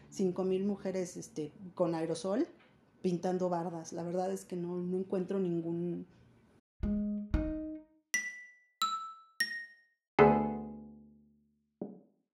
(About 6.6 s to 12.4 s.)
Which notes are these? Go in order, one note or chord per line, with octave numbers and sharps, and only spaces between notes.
G#3
D#4
B6
E6
A#6
D2 B3 G#4 A4